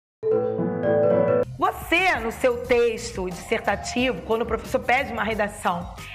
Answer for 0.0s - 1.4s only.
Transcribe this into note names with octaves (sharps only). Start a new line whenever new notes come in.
A4
A2 B4
E3 B3 E4
A2 D5
B4
E3 B3 E4 C#5
B4